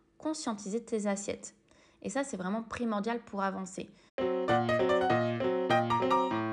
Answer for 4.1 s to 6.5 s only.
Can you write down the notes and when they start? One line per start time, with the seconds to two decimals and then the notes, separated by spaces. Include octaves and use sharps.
4.18 F#3 C4
4.48 A#2 D5 F#5
4.69 D#5
4.79 F#3 C4
4.89 D5
5.01 F#5
5.10 A#2 D#5
5.40 F#3 C4
5.69 A#2 D#5 G5
5.90 A#5 D6
6.00 F#3 C4
6.11 A#5 D6
6.31 A2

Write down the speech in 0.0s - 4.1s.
conscientiser tes assiettes. Et ça, c'est vraiment primordial pour avancer.